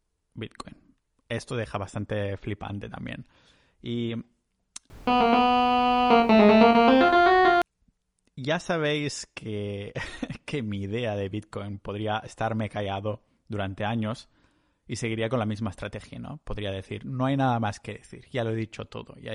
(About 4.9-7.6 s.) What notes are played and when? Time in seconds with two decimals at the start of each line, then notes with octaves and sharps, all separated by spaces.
5.07 B3
5.21 A#3
5.33 B3
6.10 A#3
6.29 A3
6.39 G#3
6.48 A3
6.61 A#3
6.75 A#3
6.88 C4
7.01 F4
7.13 F4
7.26 F#4
7.45 F4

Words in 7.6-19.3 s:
ya sabéis que, que mi idea de Bitcoin podría estarme callado durante años y seguiría con la misma estrategia, ¿no? Podría decir, no hay nada más que decir, ya lo he dicho todo, ya he